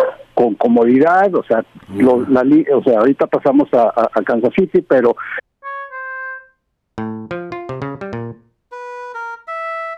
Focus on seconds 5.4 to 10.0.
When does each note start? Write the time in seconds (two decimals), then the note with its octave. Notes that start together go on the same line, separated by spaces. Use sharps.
5.64 C#5
5.91 C5
6.98 A2
7.31 F3
7.52 F4
7.69 C3
7.82 C#3
8.01 G3
8.13 A#2
8.72 B4
9.14 A#4
9.48 E5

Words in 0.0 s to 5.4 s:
con comodidad, o sea, la, o sea, ahorita pasamos a, Kansas City, pero